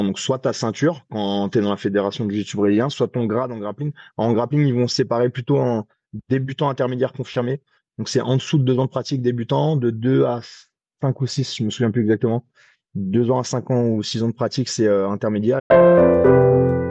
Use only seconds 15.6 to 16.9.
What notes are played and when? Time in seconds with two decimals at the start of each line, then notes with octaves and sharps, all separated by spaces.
15.70 F3 C5 E5
15.97 F2 B4 D5
16.24 C3 G4 B4
16.50 F2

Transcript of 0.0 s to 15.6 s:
Donc, soit ta ceinture quand tu es dans la fédération du jiu-jitsu brésilien, soit ton grade en grappling. En grappling, ils vont se séparer plutôt en débutant, intermédiaire, confirmé. Donc, c'est en dessous de deux ans de pratique débutant, de deux à cinq ou six, je me souviens plus exactement. Deux ans à cinq ans ou six ans de pratique, c'est euh, intermédiaire.